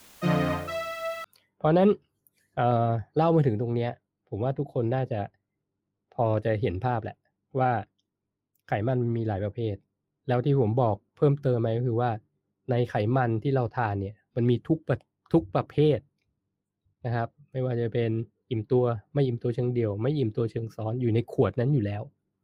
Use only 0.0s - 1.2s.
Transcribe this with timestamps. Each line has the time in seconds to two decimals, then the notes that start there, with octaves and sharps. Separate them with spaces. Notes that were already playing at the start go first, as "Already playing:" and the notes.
0.22 F2 D3 F3 D#5
0.67 E5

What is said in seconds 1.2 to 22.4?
เพราะนั้นเอ่อเล่ามาถึงตรงเนี้ยผมว่าทุกคนน่าจะพอจะเห็นภาพแหละว่าไขมันมีหลายประเภทแล้วที่ผมบอกเพิ่มเติมไหมก็คือว่าในไขมันที่เราทานเนี่ย มันมีทุกทุกประเภทนะครับ ไม่ว่าจะเป็นอิ่มตัวไม่อิ่มตัวเชิงเดียว ไม่อิ่มตัวเชิงซ้อนอยู่ในขวดนั้นอยู่แล้ว